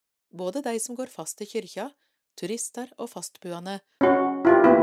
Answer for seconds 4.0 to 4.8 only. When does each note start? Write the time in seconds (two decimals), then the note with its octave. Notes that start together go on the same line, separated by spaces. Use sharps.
4.01 C#4 F#4
4.45 E4 F4 G4
4.64 A#3 B3 E4